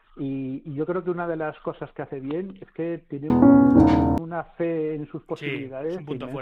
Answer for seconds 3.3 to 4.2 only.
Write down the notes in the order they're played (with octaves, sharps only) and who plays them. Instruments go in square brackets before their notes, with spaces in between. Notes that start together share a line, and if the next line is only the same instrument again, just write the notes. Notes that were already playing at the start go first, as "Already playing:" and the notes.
Already playing: [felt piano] E2 B2 G#3 B3
[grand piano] C#4
[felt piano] E1 E2 C#3 [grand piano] D#4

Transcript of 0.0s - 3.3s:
y, y yo creo que una de las cosas que hace bien es que tiene